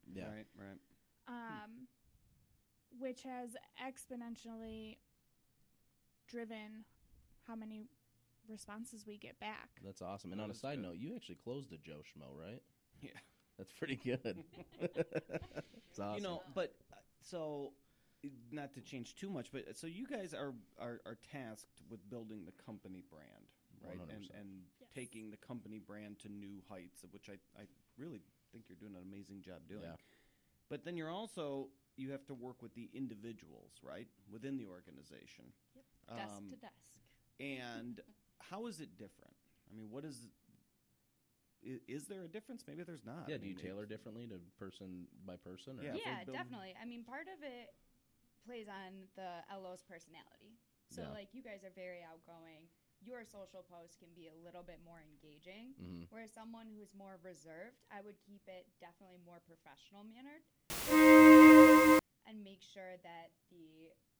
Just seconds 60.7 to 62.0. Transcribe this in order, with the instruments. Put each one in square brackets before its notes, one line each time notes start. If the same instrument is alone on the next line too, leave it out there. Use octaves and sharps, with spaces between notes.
[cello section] D#4 C5